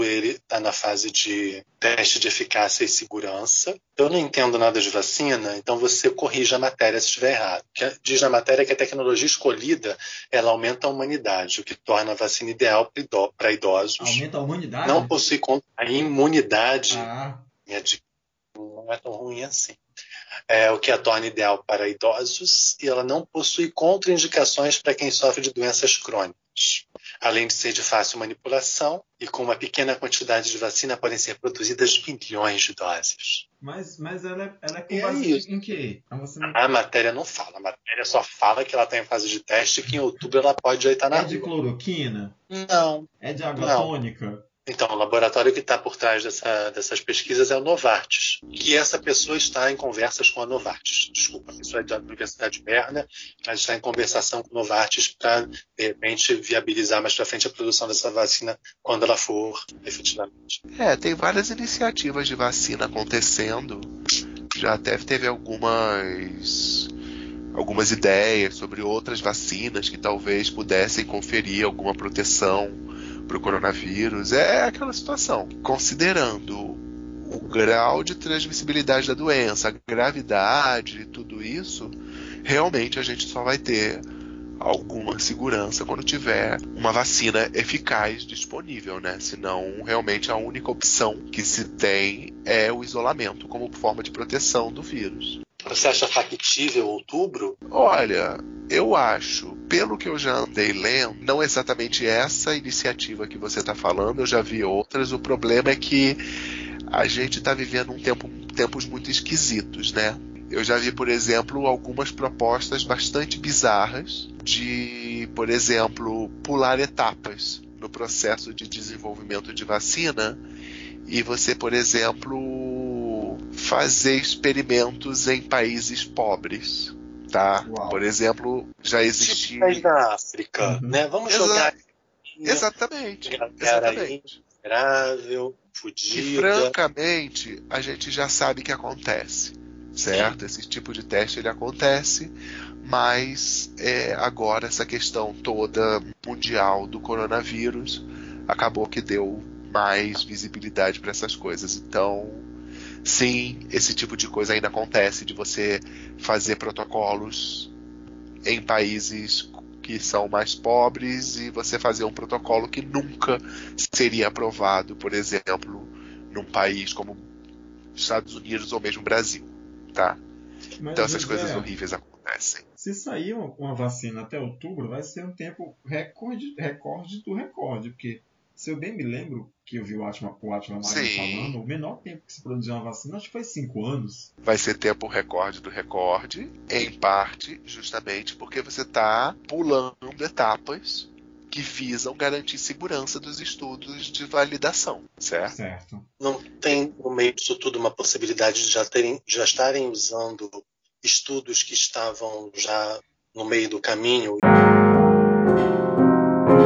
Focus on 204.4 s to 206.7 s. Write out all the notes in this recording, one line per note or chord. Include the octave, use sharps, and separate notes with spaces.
G#2 D#3 F#3 A#3
G#2 D#3 F#3 A#3
C3 F3 C4 D#4 F#4
C3 F3 C4 D#4 F#4
C#3 F3 C4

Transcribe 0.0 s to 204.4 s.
ele, está na fase de teste de eficácia e segurança. Eu não entendo nada de vacina, então você corrija a matéria se estiver errado. Diz na matéria que a tecnologia escolhida ela aumenta a humanidade, o que torna a vacina ideal para idosos. Aumenta a humanidade? Não possui a imunidade. Ah. Não é tão ruim assim é, o que a torna ideal para idosos, e ela não possui contraindicações para quem sofre de doenças crônicas. Além de ser de fácil manipulação, e com uma pequena quantidade de vacina podem ser produzidas milhões de doses. Mas, mas ela, é, ela é com base é em quê? A matéria não fala, a matéria só fala que ela está em fase de teste e que em outubro ela pode já estar na É de cloroquina? Não. É de água não. tônica? Então, o laboratório que está por trás dessa, dessas pesquisas é o Novartis. E essa pessoa está em conversas com a Novartis. Desculpa, a pessoa é da Universidade de Berna, mas está em conversação com o Novartis para, de repente, viabilizar mais para frente a produção dessa vacina quando ela for efetivamente. É, tem várias iniciativas de vacina acontecendo. Já até teve algumas algumas ideias sobre outras vacinas que talvez pudessem conferir alguma proteção para o coronavírus. É aquela situação. Considerando o grau de transmissibilidade da doença, a gravidade, tudo isso, realmente a gente só vai ter alguma segurança quando tiver uma vacina eficaz disponível, né? Senão, realmente a única opção que se tem é o isolamento como forma de proteção do vírus. Você acha factível outubro? Olha, eu acho, pelo que eu já andei lendo, não exatamente essa iniciativa que você está falando, eu já vi outras. O problema é que a gente está vivendo um tempo, tempos muito esquisitos, né? Eu já vi, por exemplo, algumas propostas bastante bizarras de, por exemplo, pular etapas no processo de desenvolvimento de vacina e você, por exemplo, fazer experimentos em países pobres, tá? Uau. Por exemplo, já existia tipo da África, uhum. né? Vamos Exa jogar exatamente, exatamente. Miserável, fudida. Que francamente a gente já sabe que acontece, certo? Sim. Esse tipo de teste ele acontece, mas é, agora essa questão toda mundial do coronavírus acabou que deu mais visibilidade para essas coisas. Então, sim, esse tipo de coisa ainda acontece de você fazer protocolos em países que são mais pobres e você fazer um protocolo que nunca seria aprovado, por exemplo, num país como Estados Unidos ou mesmo Brasil, tá? Mas, então essas coisas horríveis acontecem. Se sair uma, uma, vacina até outubro, vai ser um tempo recorde, recorde do recorde, porque se eu bem me lembro que eu vi o Atma, o Atma falando, o menor tempo que se produziu uma vacina, acho que foi cinco anos. Vai ser tempo recorde do recorde, em parte, justamente porque você está pulando etapas que visam garantir segurança dos estudos de validação, certo? Certo. Não tem no meio disso tudo uma possibilidade de já, terem, já estarem usando estudos que estavam já no meio do caminho